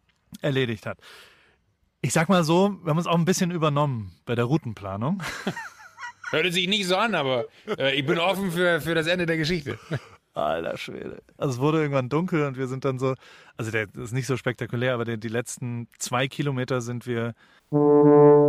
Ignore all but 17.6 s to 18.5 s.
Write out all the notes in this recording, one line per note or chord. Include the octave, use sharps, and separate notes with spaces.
D3
D3